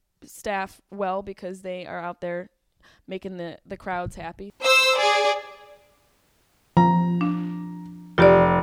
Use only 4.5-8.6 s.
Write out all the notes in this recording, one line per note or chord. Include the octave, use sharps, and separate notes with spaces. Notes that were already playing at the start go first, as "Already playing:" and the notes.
C5 E6
G#4 D5
F3 A#5
D4
F1 F4 G4 D5